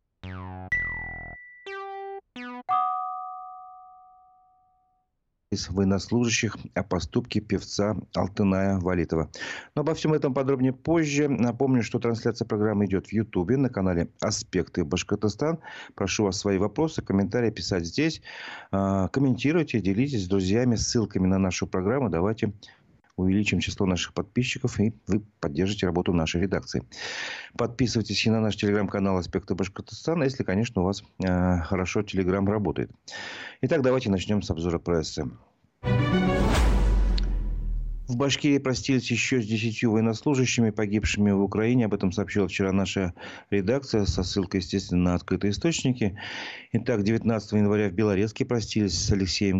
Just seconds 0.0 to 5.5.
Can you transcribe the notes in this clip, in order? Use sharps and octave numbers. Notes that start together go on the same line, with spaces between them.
F#2
E1 B6
G4
B3
F#5 D6 D#6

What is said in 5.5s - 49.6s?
из военнослужащих о поступке певца Алтыная Валитова. Но обо всем этом подробнее позже. Напомню, что трансляция программы идет в Ютубе на канале «Аспекты Башкортостан». Прошу вас свои вопросы, комментарии писать здесь. А, комментируйте, делитесь с друзьями ссылками на нашу программу. Давайте увеличим число наших подписчиков, и вы поддержите работу нашей редакции. Подписывайтесь и на наш телеграм-канал «Аспекты Башкортостана», если, конечно, у вас э, хорошо телеграм работает. Итак, давайте начнем с обзора прессы. В Башкирии простились еще с десятью военнослужащими, погибшими в Украине. Об этом сообщила вчера наша редакция со ссылкой, естественно, на открытые источники. Итак, 19 января в Белорецке простились с Алексеем